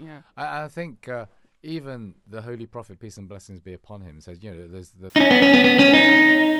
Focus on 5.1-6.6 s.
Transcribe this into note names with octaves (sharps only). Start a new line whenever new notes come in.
D#4
C#4
B3
C#4
B3
B3
C#4
D#4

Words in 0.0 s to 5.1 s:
yeah I, I think uh, even the Holy Prophet, peace and blessings be upon him, says, you know, there's the,